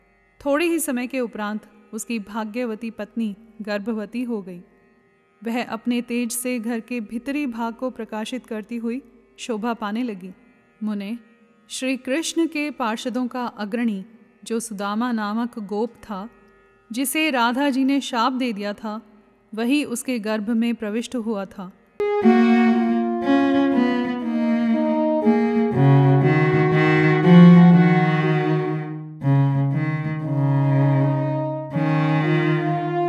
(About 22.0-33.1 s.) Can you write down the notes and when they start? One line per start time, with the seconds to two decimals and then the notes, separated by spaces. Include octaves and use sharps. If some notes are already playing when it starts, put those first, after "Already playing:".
Already playing: G#4
22.23 A#3 F#4
22.73 F4
23.23 C#4
23.73 B3
24.23 A#3 D#4
24.73 D#4
25.23 A#3 G#4
25.73 C#3 F#4
26.23 D#3 F#4
26.73 D#3
27.24 F3 F#4
27.73 D#3 F#4
28.24 F#4
29.23 C#3
29.73 D#3
30.23 C#3 D#4
31.74 D#3 C#4
32.23 F4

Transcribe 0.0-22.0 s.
थोड़े ही समय के उपरांत उसकी भाग्यवती पत्नी गर्भवती हो गई। वह अपने तेज से घर के भीतरी भाग को प्रकाशित करती हुई शोभा पाने लगी। मुने श्री कृष्ण के पार्षदों का अग्रणी, जो सुदामा नामक गोप था, जिसे राधा जी ने शाप दे दिया था, वही उसके गर्भ में प्रविष्ट हुआ था।